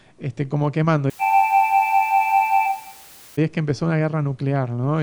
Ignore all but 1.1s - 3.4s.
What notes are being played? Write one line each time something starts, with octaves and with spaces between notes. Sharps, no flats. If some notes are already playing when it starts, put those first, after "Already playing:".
G5 A5